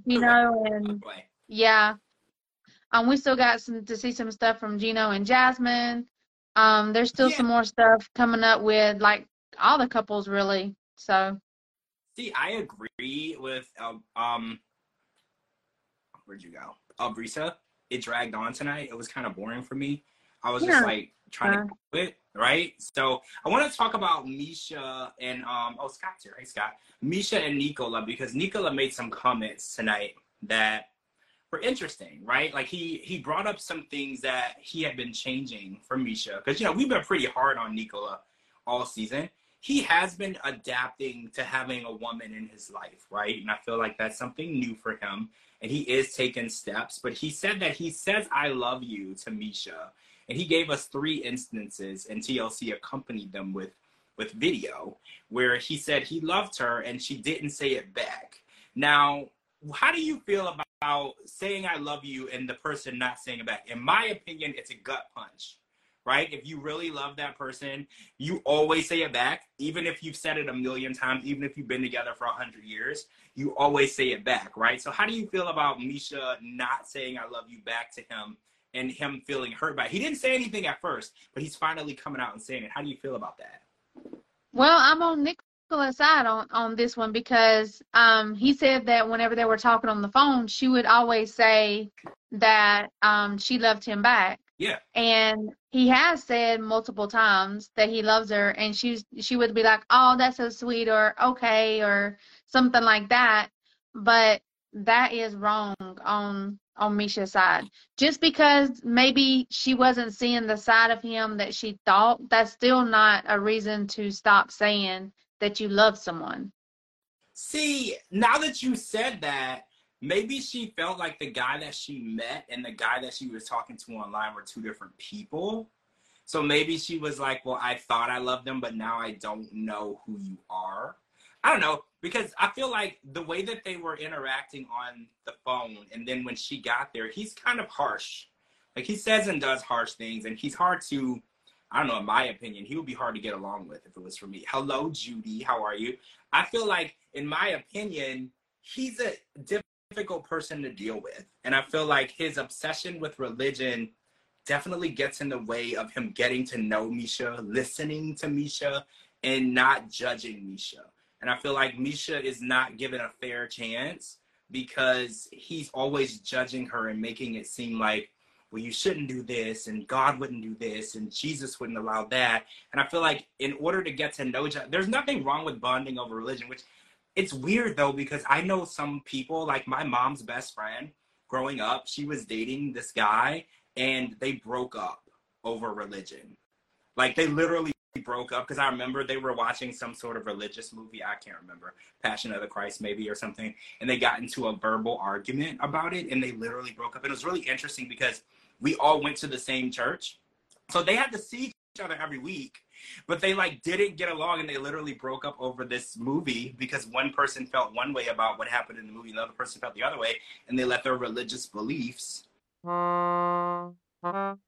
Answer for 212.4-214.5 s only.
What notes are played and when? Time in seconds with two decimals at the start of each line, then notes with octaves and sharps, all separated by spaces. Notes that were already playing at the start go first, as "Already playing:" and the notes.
212.66 F3
214.04 F3
214.12 G3